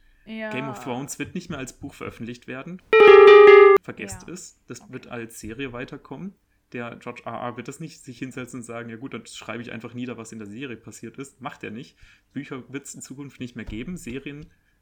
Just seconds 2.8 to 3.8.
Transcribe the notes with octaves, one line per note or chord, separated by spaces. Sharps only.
A4
G#4
G4
G#4
G4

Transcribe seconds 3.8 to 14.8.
Vergesst Ja. es. Das wird als Serie weiterkommen. der George R. R. wird das nicht sich hinsetzen und sagen, ja gut, dann schreibe ich einfach nieder, was in der Serie passiert ist. Macht er nicht. Bücher wird es in Zukunft nicht mehr geben. Serien